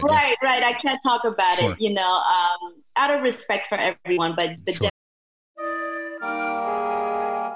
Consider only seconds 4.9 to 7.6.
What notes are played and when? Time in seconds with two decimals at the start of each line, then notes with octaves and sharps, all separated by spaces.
5.58 E4 D5 D#5
6.22 G3 A#3 D#4 A#4 D6 F6
6.64 G#4 D#5 G#5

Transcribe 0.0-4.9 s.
it. Right, right. I can't talk about Sure. it, you know, um, out of respect for everyone, but but Sure.